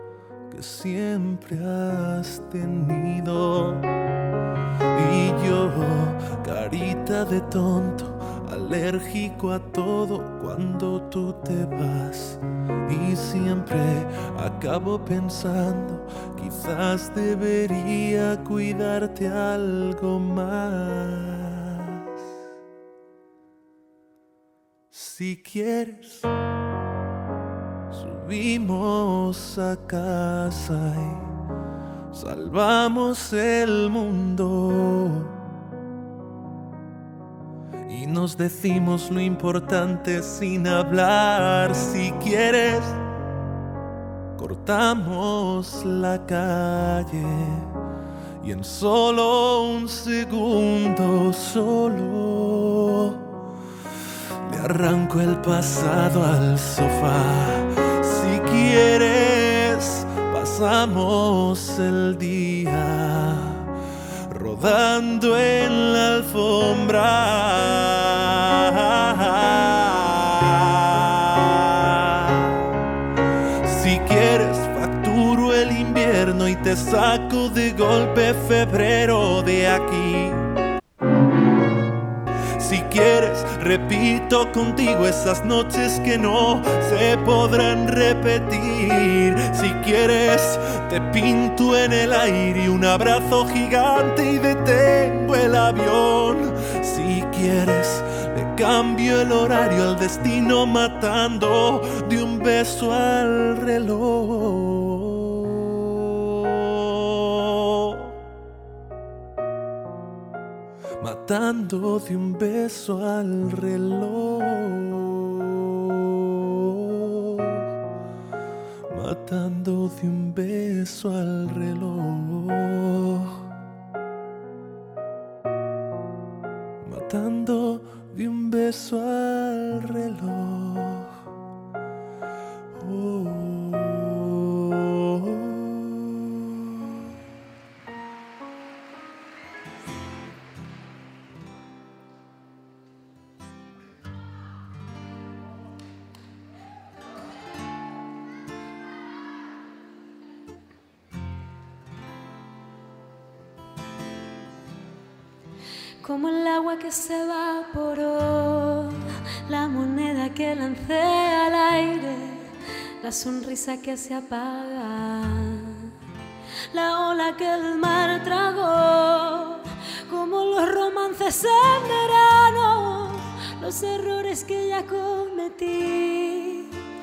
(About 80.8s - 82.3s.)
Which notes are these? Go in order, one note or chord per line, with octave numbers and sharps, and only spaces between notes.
C3 F3 A3 D4
D3
C#3
D3 E3 A3 C#4 F4
B2
A#2 C#5
A#2